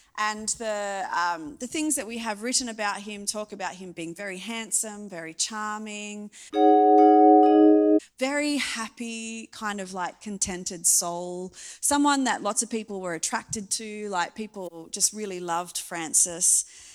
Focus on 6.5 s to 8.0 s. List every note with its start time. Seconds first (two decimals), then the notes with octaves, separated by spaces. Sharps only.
6.53 D#4 G#4 C#5 F#5
6.98 D#4 G#4 C#5 F#5
7.43 D#4 G#4 D#5